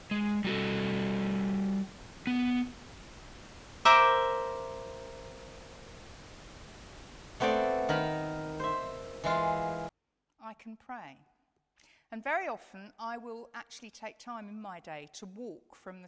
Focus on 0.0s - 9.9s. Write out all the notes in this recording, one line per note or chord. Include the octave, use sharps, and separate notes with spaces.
G#3
G3 F#4 A4
B3
A#4 C5 E5 D6
A3 B3 C4 C5 D5
D#3 A#4 B5
C5 E5
E3 G#3 F4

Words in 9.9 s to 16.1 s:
I can pray. And very often, I will actually take time in my day to walk from the